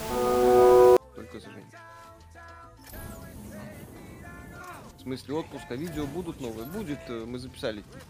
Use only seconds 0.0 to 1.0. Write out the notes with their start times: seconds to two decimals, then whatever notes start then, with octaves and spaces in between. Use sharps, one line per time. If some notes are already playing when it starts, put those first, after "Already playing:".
Already playing: A3
0.10 B2
0.26 A3
0.42 B2
0.58 E4
0.74 B4